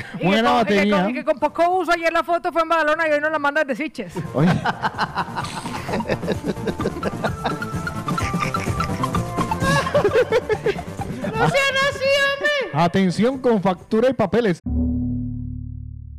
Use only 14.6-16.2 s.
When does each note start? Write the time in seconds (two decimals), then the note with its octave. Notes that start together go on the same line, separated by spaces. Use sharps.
14.66 D1 B3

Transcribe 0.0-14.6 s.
Y Buena que, con, y que batería. con- y que con poco uso, ayer la foto fue en Badalona y hoy nos la mandan de Siches. Oye, No sean así, hombre. Atención con factura y papeles.